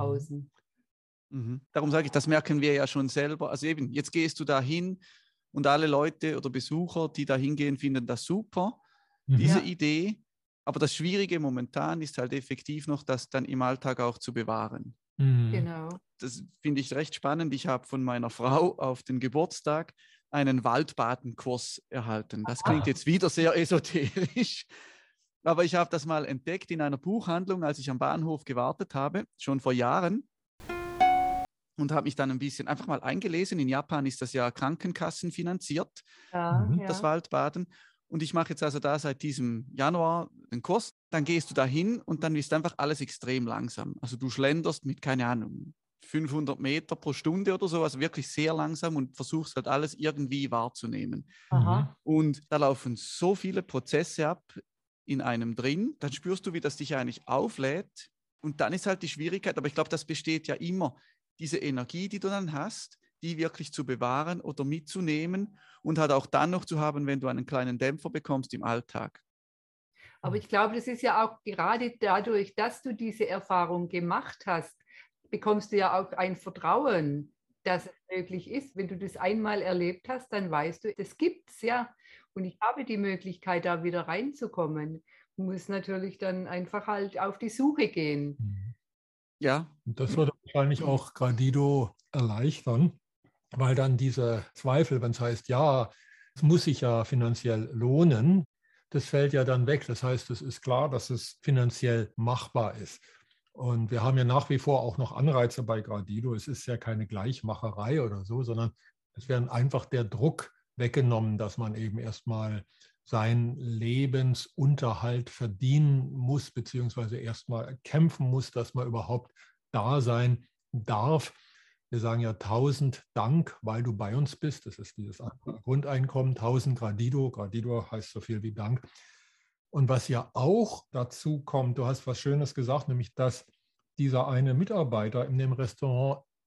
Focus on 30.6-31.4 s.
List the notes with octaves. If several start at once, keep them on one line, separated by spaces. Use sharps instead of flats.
F4
C#4 F#5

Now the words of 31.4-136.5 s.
und habe mich dann ein bisschen einfach mal eingelesen. In Japan ist das ja Krankenkassen finanziert, ja, mhm. das ja. Waldbaden. Und ich mache jetzt also da seit diesem Januar den Kurs. Dann gehst du da hin und dann ist einfach alles extrem langsam. Also du schlenderst mit, keine Ahnung, 500 Meter pro Stunde oder so, also wirklich sehr langsam und versuchst halt alles irgendwie wahrzunehmen. Aha. Und da laufen so viele Prozesse ab in einem drin, dann spürst du, wie das dich eigentlich auflädt. Und dann ist halt die Schwierigkeit, aber ich glaube, das besteht ja immer diese Energie, die du dann hast, die wirklich zu bewahren oder mitzunehmen und halt auch dann noch zu haben, wenn du einen kleinen Dämpfer bekommst im Alltag. Aber ich glaube, das ist ja auch gerade dadurch, dass du diese Erfahrung gemacht hast, bekommst du ja auch ein Vertrauen, dass es möglich ist. Wenn du das einmal erlebt hast, dann weißt du, das gibt es ja. Und ich habe die Möglichkeit, da wieder reinzukommen. Muss natürlich dann einfach halt auf die Suche gehen. Ja. Und das würde wahrscheinlich auch Gradido erleichtern, weil dann dieser Zweifel, wenn es heißt, ja, es muss sich ja finanziell lohnen, das fällt ja dann weg. Das heißt, es ist klar, dass es finanziell machbar ist. Und wir haben ja nach wie vor auch noch Anreize bei Gradido. Es ist ja keine Gleichmacherei oder so, sondern es werden einfach der Druck weggenommen, dass man eben erstmal seinen Lebensunterhalt verdienen muss, beziehungsweise erstmal kämpfen muss, dass man überhaupt da sein darf. Wir sagen ja tausend Dank, weil du bei uns bist. Das ist dieses Grundeinkommen, tausend Gradido. Gradido heißt so viel wie Dank. Und was ja auch dazu kommt, du hast was Schönes gesagt, nämlich dass dieser eine Mitarbeiter in dem Restaurant